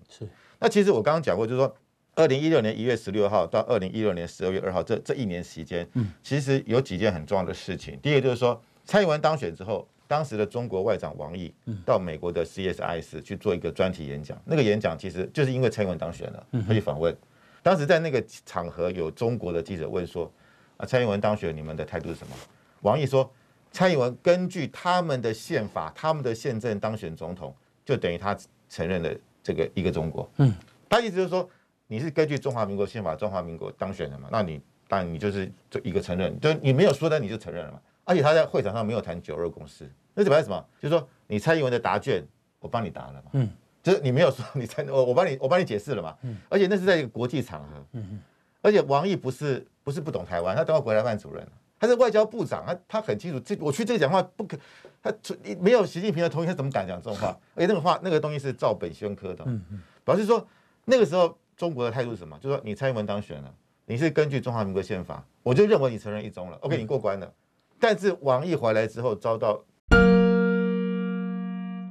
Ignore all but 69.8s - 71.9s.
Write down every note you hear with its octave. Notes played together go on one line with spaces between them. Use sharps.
F#3 A#3 F6